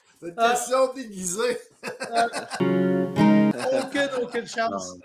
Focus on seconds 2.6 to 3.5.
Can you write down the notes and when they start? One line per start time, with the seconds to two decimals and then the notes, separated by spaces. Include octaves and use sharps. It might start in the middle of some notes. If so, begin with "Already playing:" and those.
Already playing: C#3 F#3 C#4 F4
3.16 C#3 G#3 D#4 A#4